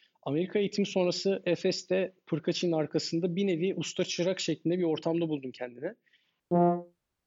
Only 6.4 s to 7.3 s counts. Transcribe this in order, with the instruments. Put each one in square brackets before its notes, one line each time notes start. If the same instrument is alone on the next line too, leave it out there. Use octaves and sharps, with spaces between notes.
[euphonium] F3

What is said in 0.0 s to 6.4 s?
Amerika eğitimi sonrası Efes'te Pırkaç'ın arkasında bir nevi usta çırak şeklinde bir ortamda buldun kendini.